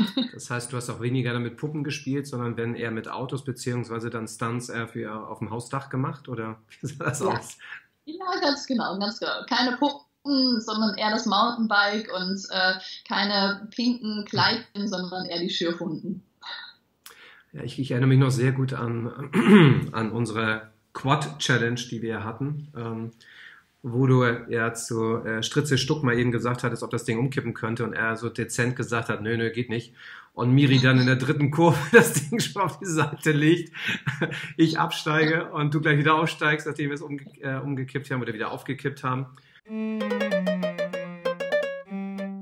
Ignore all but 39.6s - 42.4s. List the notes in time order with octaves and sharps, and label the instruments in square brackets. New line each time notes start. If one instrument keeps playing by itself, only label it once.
[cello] A3
[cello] G#3 [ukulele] C5
[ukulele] B4
C#5
[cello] F#3 [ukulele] D5
[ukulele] D#5
[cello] F3 [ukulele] D#5
[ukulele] D5
[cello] F3 [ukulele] C#5
[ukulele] C5
C#5
D5
C#5
[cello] G3
[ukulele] D5